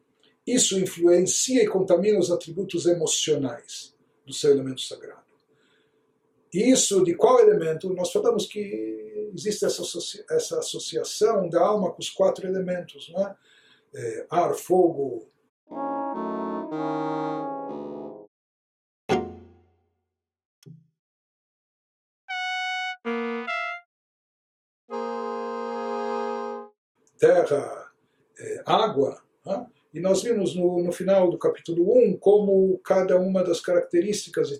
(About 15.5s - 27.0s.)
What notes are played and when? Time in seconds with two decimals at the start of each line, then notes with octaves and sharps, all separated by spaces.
15.70 A#1 C#4 D#4 E4
16.14 F#2 A3
16.71 D#3 C#4
17.34 G#2 C3 E3
17.67 D2
19.10 F2 G#2 F#3 A#3 F4
22.30 F#5
23.05 A#3 B3
23.47 E5 F5
24.91 A#3 G#4 C5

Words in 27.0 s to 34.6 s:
terra, é, água. É? E nós vimos no, no final do capítulo 1 como cada uma das características e